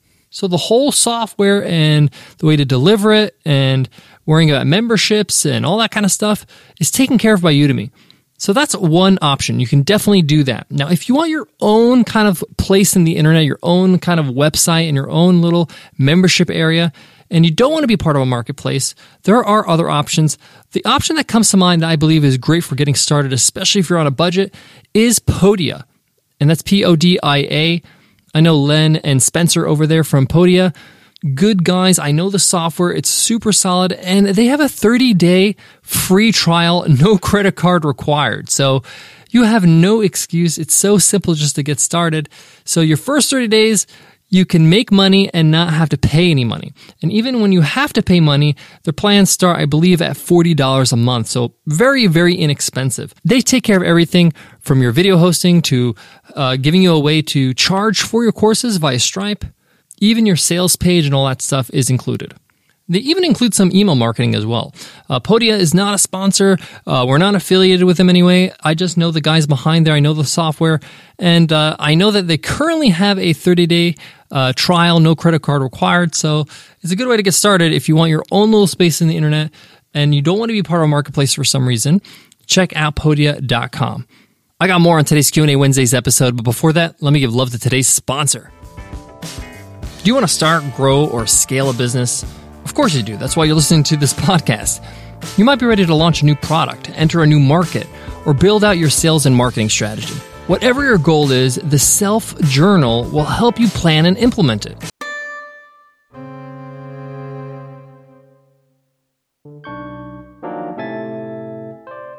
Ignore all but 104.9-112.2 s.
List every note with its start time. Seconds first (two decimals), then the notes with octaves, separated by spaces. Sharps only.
105.01 D5
106.11 C#3 C4
109.45 D3
109.64 B1 D4 C#6 G6
110.42 D#3 F3 F#3 A#3 D4
110.77 A2 C3 A4 E5 G#5 A6
111.87 C5 D5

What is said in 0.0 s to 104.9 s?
So the whole software and the way to deliver it and worrying about memberships and all that kind of stuff is taken care of by Udemy. So that's one option. You can definitely do that. Now, if you want your own kind of place in the internet, your own kind of website and your own little membership area, and you don't want to be part of a marketplace, there are other options. The option that comes to mind that I believe is great for getting started, especially if you're on a budget, is Podia. And that's P O D I A. I know Len and Spencer over there from Podia good guys. I know the software. It's super solid and they have a 30 day free trial, no credit card required. So you have no excuse. It's so simple just to get started. So your first 30 days, you can make money and not have to pay any money. And even when you have to pay money, their plans start, I believe, at $40 a month. So very, very inexpensive. They take care of everything from your video hosting to uh, giving you a way to charge for your courses via Stripe even your sales page and all that stuff is included. They even include some email marketing as well. Uh, Podia is not a sponsor. Uh, we're not affiliated with them anyway. I just know the guys behind there. I know the software. And uh, I know that they currently have a 30 day uh, trial, no credit card required. So it's a good way to get started if you want your own little space in the internet and you don't want to be part of a marketplace for some reason. Check out podia.com. I got more on today's Q&A Wednesdays episode, but before that, let me give love to today's sponsor. Do you want to start, grow, or scale a business? Of course you do. That's why you're listening to this podcast. You might be ready to launch a new product, enter a new market, or build out your sales and marketing strategy. Whatever your goal is, the Self Journal will help you plan and implement it.